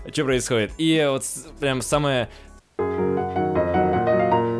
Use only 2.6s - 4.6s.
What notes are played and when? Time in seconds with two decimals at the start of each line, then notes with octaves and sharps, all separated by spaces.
2.79 F#2 G#4
2.98 C#3 F#3 A#4
3.17 F#2 F#5
3.36 D#3 F#3 F#5
3.55 F2 D#5
3.74 D#3 F#3 F#5
3.93 A#2 F#5
4.07 D#5
4.12 F#3
4.19 F5
4.31 A#2 A#5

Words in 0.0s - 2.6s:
Что происходит? И вот прям самое